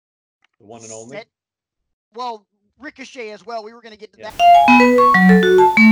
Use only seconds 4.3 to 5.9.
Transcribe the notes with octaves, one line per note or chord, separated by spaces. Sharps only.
F5
G#5
B3
B4
C#6
F#3
A4
F#4
A5
A3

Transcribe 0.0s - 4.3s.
The one and only. Ced- well, Ricochet as well. We were going to get to Yeah.